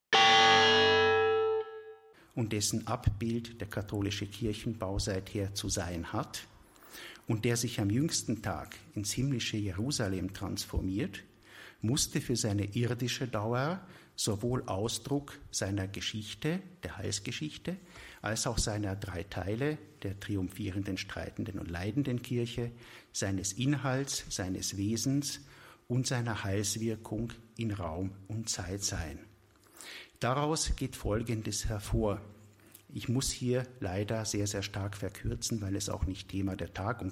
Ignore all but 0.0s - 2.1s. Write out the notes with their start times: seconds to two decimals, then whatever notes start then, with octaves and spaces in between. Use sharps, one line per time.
0.14 A4 G5